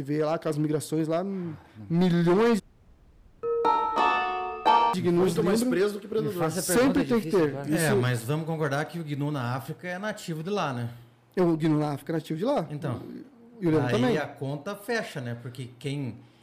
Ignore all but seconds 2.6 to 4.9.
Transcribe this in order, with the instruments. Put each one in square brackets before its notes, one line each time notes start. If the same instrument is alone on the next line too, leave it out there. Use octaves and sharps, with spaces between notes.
[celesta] A#4
[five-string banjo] A#4 [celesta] A5 E6
[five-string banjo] A#3 F#4 A4 [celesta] D#6 E7
[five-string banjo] A#3 A4 G5